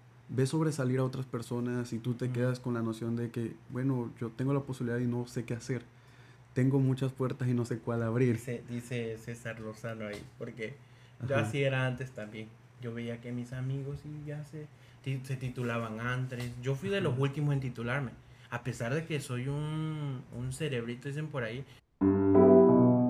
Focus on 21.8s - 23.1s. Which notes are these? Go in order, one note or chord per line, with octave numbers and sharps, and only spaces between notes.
G2
F#3 B3 E4 G4
B2